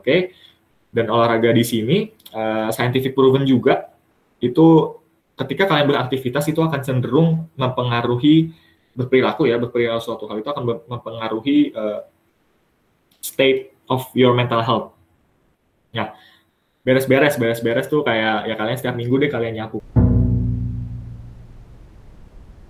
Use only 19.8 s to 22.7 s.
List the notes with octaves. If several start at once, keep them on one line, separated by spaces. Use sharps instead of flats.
A#1 F#2 B2